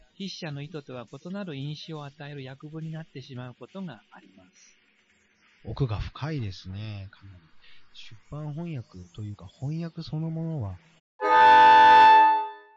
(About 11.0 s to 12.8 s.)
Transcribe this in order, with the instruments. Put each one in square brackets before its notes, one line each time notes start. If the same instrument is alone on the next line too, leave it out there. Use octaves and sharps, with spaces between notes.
[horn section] D#4 G#4 B4 [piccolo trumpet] A5